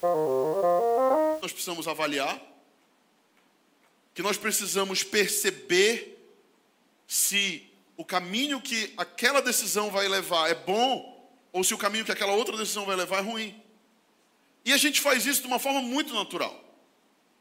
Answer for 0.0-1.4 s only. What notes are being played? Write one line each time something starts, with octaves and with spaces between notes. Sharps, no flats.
F3
D#3
C3
D#3
G3
F3
A#3
C4
C4
D#4